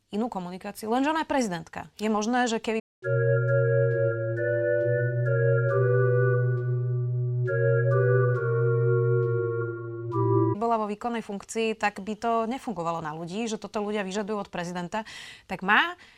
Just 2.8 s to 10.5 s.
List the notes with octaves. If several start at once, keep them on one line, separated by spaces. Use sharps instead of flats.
B2 A#4 C#5
A#4 C#5
A#2
B4 D5
B2
A#4 C#5
B2 G4 B4
B2
B2 A#4 C#5
G4 B4
B2 F#4 A#4
A#2
A#2 E4 G4